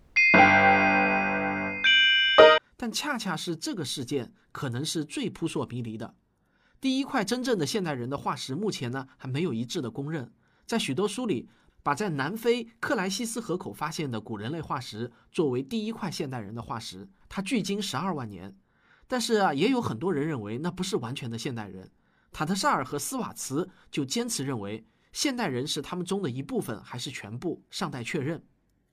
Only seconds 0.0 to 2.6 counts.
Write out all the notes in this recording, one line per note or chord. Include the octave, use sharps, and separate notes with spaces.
C7 D#7
G1 G5
G6 D7 F#7
A#4 D#5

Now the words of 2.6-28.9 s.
但恰恰是这个事件，可能是最扑朔迷离的。第一块真正的现代人的化石，目前呢还没有一致的公认。在许多书里，把在南非克莱西斯河口发现的古人类化石作为第一块现代人的化石，它距今十二万年。但是啊，也有很多人认为那不是完全的现代人。塔特萨尔和斯瓦茨就坚持认为，现代人是他们中的一部分还是全部，尚待确认。